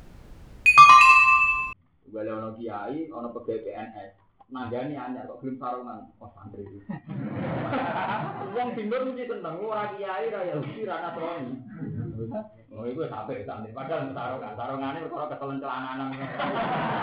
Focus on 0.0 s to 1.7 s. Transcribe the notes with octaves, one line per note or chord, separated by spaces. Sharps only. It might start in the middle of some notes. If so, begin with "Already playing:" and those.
D#7
D6
C6
E7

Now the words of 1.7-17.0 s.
Bale ono kiai, ono pegawai PNS. Nanggani anyar kok belum sarungan. Oh santri. Wong dino mesti seneng ora kiai ra Yahudi ra Nasrani. Oh, itu sampai santri. Padahal sarungan, sarungane perkara keselen celananan.